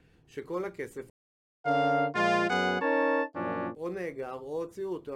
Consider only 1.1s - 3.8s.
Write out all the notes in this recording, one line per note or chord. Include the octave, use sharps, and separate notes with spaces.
D3 C#4 A#4 F5
A#2 F3 G#3 F4
F#2 F#3 B3 G#4 F#5
C#4 D#4 A#4 C#5 A5
F#2 A#2 F3 C#4 D4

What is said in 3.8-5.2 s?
או נאגר או הוציאו אותו